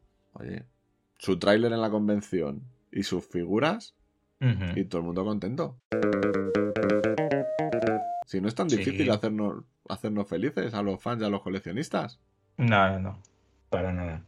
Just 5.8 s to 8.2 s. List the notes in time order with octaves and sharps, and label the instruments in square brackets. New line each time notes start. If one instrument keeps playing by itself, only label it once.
[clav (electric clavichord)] A2 [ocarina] B4
[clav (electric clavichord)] G#2 [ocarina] C5
[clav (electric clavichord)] G2
[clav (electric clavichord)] G#2 [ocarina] B4
[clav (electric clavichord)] G2 [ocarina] A#4
[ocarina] A#4
[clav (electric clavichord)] G#2 [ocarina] B4
[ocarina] C5
[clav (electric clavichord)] A2 [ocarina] C5
[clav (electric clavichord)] G2
G#2
A2
[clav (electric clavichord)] D#3 [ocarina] D5
[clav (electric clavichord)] C#3
[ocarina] D#5
[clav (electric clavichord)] D#3 [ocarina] F5
[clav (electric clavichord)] A#2 [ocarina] D#5
[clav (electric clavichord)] A#2 [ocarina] E5
[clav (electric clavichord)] A2 [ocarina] F#5
[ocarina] F5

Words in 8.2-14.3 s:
Si no es tan Sí. difícil hacernos, hacernos felices a los fans y a los coleccionistas. No, no, no. Para nada.